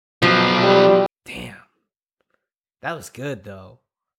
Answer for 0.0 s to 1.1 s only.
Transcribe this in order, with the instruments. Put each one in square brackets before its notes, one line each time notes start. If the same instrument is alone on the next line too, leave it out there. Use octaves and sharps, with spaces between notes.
[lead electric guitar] B2 F#3 [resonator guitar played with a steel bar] F3
[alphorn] G3